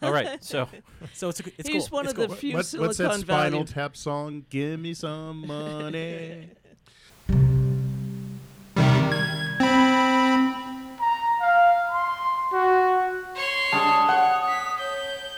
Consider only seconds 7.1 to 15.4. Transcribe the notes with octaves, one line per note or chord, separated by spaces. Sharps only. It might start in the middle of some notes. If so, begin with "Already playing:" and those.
C3 G3
C3 D#3 G3
G#6
C4 B5
A#5
F5
C6
F#4
C#5 C6
G3 G#3 D4 A5 D#6
C#5 F#5
B6
C#5 G6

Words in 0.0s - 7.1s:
All right. So, So it's it's he's cool. one It's of the few What- Silicon what's that Spinal Valley. Tap song? Give me some money.